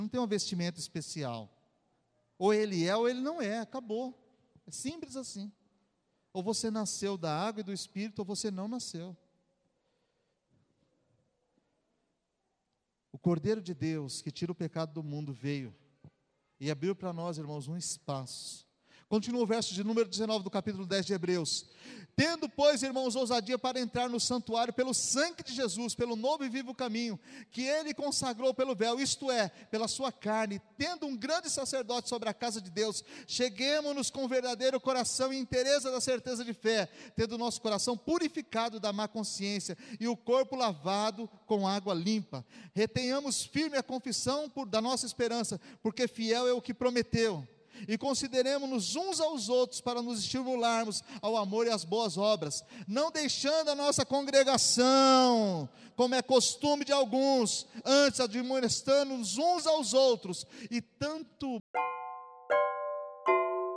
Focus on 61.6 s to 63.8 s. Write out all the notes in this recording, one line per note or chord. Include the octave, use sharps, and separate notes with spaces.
B4 F#5 A5 C6
B4 D5 G5 C6
F#4 B4 E5 A5 C6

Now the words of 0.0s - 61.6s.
não tem um vestimento especial. Ou ele é ou ele não é, acabou. É simples assim. Ou você nasceu da água e do espírito, ou você não nasceu. O Cordeiro de Deus, que tira o pecado do mundo, veio e abriu para nós, irmãos, um espaço Continua o verso de número 19 do capítulo 10 de Hebreus. Tendo, pois, irmãos, ousadia para entrar no santuário pelo sangue de Jesus, pelo novo e vivo caminho, que ele consagrou pelo véu, isto é, pela sua carne, tendo um grande sacerdote sobre a casa de Deus, cheguemos-nos com verdadeiro coração e interesse da certeza de fé, tendo o nosso coração purificado da má consciência e o corpo lavado com água limpa. Retenhamos firme a confissão por, da nossa esperança, porque fiel é o que prometeu e consideremos-nos uns aos outros para nos estimularmos ao amor e às boas obras, não deixando a nossa congregação, como é costume de alguns, antes admoestando-nos uns aos outros, e tanto